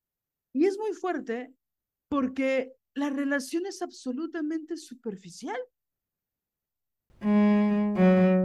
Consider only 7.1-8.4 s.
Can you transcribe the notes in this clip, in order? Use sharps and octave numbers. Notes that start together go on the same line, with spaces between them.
G#3
F#3